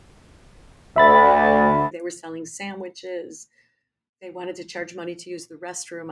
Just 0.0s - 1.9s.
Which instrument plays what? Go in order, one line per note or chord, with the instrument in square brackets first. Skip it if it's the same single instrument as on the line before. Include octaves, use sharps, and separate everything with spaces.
[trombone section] D2 [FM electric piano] E5 B5 A6